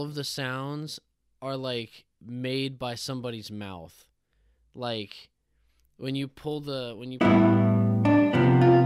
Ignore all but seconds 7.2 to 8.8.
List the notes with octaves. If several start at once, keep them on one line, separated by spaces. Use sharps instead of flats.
A2 G3 B3 E4
D4
C3 F3 B3
F4